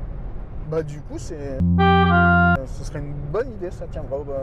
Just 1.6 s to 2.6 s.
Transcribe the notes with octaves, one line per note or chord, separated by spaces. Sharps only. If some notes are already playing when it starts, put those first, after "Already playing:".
Already playing: F2
G4
G4
F4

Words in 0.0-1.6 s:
Bah du coup, ce